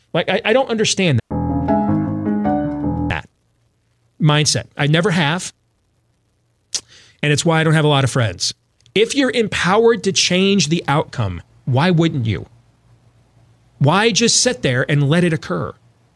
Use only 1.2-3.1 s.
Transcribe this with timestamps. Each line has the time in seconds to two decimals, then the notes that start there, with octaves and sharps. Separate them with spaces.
1.31 E1
1.49 C#3
1.68 G#3 E5 G#5
1.88 G#1
2.06 G#1
2.25 G#3
2.44 D2 D5 F#5
2.64 D3
2.83 E1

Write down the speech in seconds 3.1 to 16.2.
that mindset. I never have, and it's why I don't have a lot of friends. If you're empowered to change the outcome, why wouldn't you? Why just sit there and let it occur?